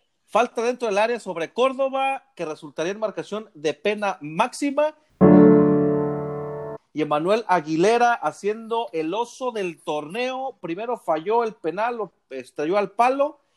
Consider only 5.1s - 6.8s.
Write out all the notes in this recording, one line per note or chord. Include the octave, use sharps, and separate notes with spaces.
D3 F#3 A3 D4 F4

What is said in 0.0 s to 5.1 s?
Falta dentro del área sobre Córdoba, que resultaría en marcación de pena máxima.